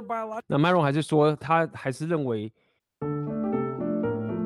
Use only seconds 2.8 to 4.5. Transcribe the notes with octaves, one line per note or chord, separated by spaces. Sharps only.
D3 A4
A3 D4
G4
C3 A4
F3 A3 D4
A2 A#4
F3 A3